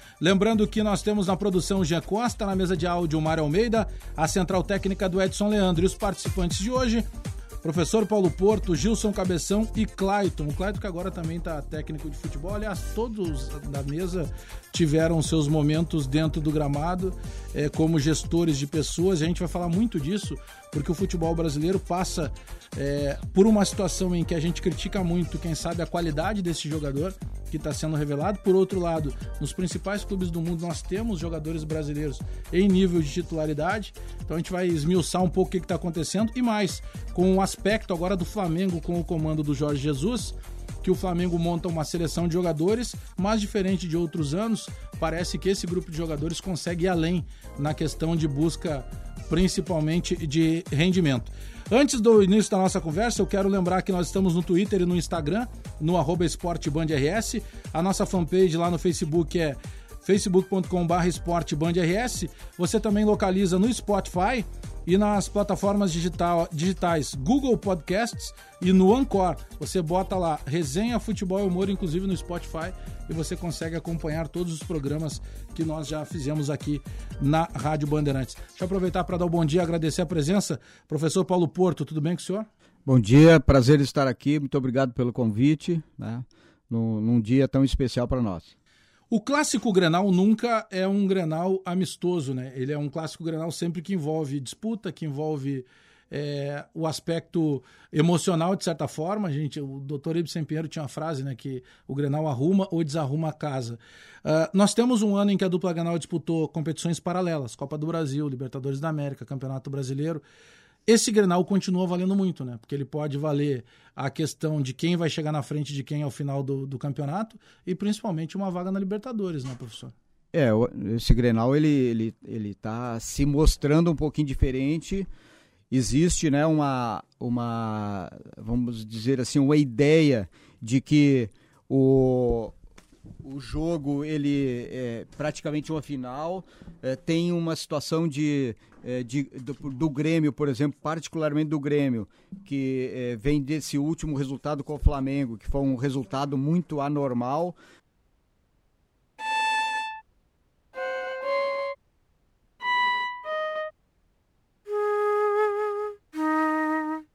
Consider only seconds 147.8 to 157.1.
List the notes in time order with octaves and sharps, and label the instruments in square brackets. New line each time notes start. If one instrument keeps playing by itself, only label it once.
[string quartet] A5
[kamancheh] C5 F#5
C#5 C6
[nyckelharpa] B5
D#5
[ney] G#4
D#4